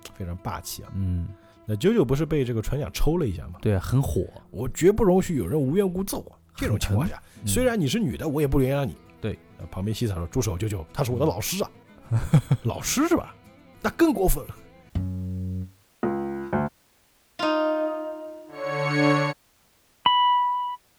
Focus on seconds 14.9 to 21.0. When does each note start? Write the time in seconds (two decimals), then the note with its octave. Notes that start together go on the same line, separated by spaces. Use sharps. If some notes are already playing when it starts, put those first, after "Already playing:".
14.95 F#2
16.03 C#2
16.53 D2
17.39 D#4 F4
18.47 D3 C#5 C#7
20.06 B5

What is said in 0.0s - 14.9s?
非常霸气啊。嗯那九九不是被这个船桨抽了一下吗？对，很火。我绝不容许有人无缘无故揍我。这种情况下，嗯虽然你是女的，我也不原谅你。对呃，旁边西草说：“住手，九九，他是我的老师啊，老师是吧？那更过分了，